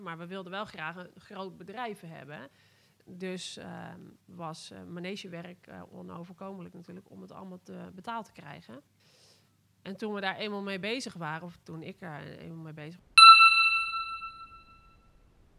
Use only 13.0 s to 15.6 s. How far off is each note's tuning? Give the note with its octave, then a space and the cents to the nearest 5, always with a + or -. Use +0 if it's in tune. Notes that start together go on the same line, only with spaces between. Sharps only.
E6 +25